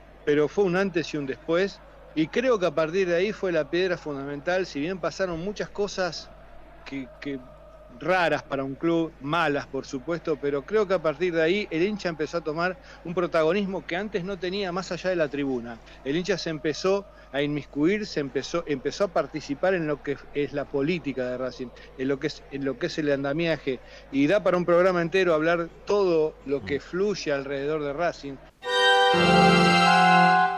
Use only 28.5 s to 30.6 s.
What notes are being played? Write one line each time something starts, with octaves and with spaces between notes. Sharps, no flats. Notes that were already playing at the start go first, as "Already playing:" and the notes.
G4 B4 G5 G6 A#6
D2 G2 F3 E6 F6 C7
F#5 G#5 C6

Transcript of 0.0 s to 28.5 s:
pero fue un antes y un después Y creo que a partir de ahí fue la piedra fundamental, si bien pasaron muchas cosas que, que raras para un club, malas por supuesto, pero creo que a partir de ahí el hincha empezó a tomar un protagonismo que antes no tenía más allá de la tribuna. El hincha se empezó a inmiscuir, se empezó, empezó a participar en lo que es la política de Racing, en lo que es, en lo que es el andamiaje, y da para un programa entero hablar todo lo que fluye alrededor de Racing,